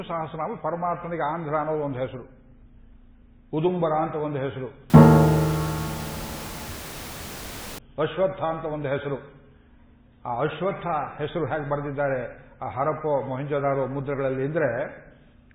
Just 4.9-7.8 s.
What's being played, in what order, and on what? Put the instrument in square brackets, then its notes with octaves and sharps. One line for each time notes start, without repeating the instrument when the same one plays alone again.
[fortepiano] D#2 A2 A3 A#3